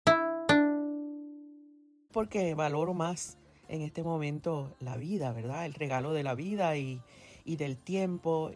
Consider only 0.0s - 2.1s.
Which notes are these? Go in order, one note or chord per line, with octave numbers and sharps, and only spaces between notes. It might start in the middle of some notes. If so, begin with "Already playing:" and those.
E4
D4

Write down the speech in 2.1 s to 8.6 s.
porque valoro más en este momento la vida, ¿verdad? El regalo de la vida y, del tiempo